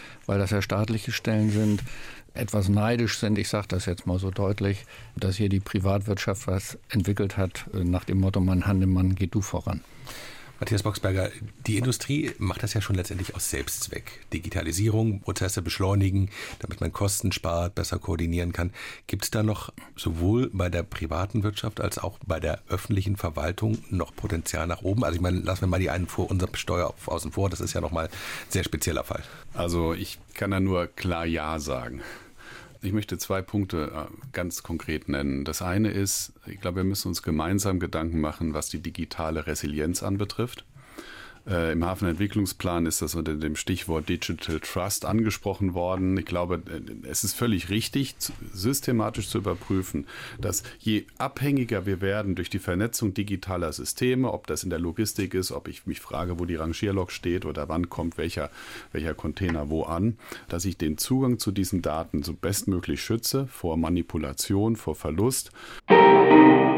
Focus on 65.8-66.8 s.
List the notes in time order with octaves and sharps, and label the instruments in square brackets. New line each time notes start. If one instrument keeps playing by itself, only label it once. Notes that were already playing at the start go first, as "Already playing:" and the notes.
[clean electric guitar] C3 F3 G4 A#4
C2
C3 D#3
C2